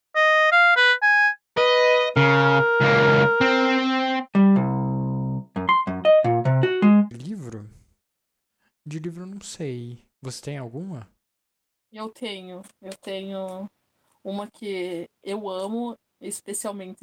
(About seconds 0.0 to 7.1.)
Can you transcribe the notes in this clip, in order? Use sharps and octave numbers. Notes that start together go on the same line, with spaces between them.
D#5
F5
B4
G#5
B4 D#5
C#3 A#4
C#2 A#3
C4
G3
C2
F#2
C6
F#2
D#5
A#2
C3
F#4
G#3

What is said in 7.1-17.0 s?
livro? De livro eu não sei. Você tem alguma? Eu tenho. Eu tenho uma que eu amo, especialmente